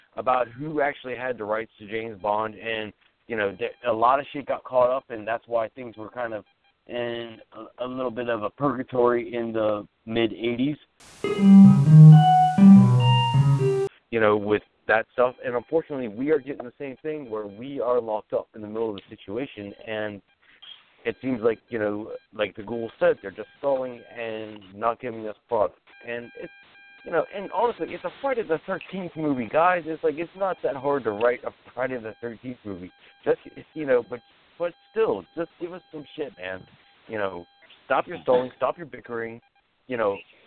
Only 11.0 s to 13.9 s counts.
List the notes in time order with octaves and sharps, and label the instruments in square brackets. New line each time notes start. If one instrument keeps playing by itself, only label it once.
[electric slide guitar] G#4
G3
C#3
D#3
F#5
G3
B2
A#5
C#3
G4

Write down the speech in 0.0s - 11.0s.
about who actually had the rights to James Bond, and you know, a lot of shit got caught up, and that's why things were kind of in a, little bit of a purgatory in the mid '80s,